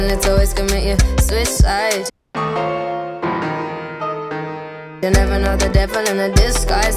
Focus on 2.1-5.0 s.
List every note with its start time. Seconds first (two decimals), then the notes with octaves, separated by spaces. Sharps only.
2.35 D#2 A3 C#6 D#6
2.56 F4 C5 C#5 A#5
3.22 G#1 E2 B2 F3 C6
3.42 D#3
4.00 A4 D#5
4.31 D#3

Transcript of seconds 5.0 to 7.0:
You never know the devil in a disguise.